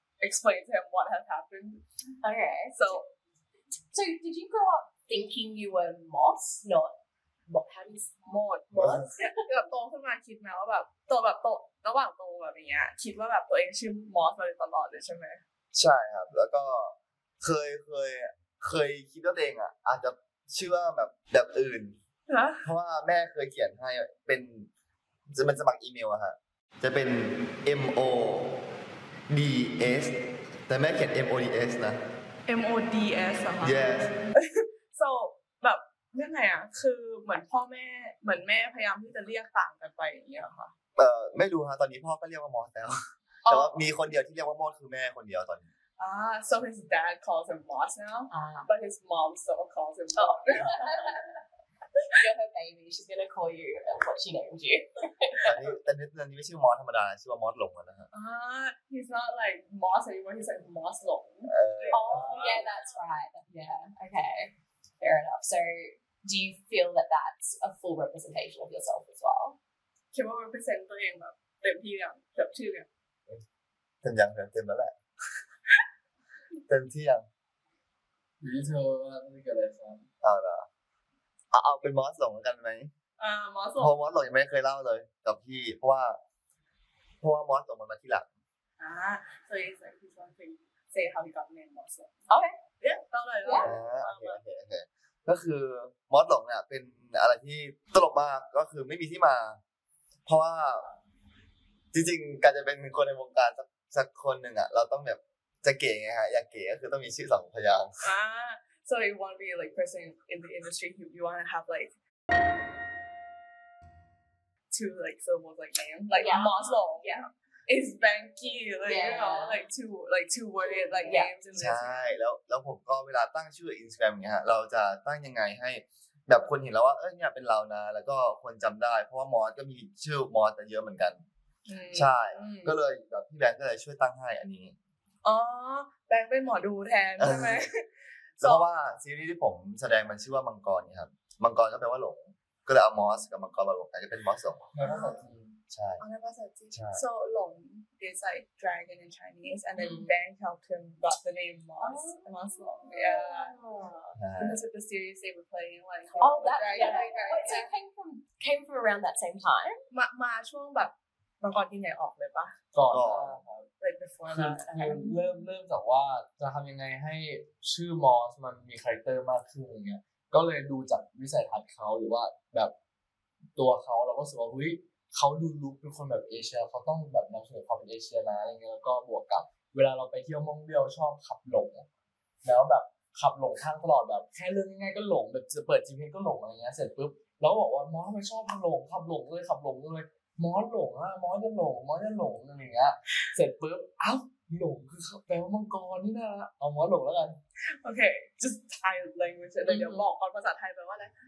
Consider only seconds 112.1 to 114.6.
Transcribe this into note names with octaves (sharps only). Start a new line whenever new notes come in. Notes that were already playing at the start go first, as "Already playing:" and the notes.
F5 A#6